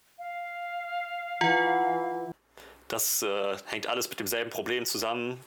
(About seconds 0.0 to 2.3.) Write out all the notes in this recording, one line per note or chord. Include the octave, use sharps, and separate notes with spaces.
F5
E3 F4 F#5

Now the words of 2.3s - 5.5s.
Das äh, hängt alles mit demselben Problem zusammen.